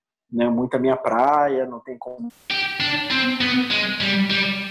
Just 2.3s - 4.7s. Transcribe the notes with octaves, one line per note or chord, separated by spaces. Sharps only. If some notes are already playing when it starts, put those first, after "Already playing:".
G4
D4
C4
B3
G#3
G3
G3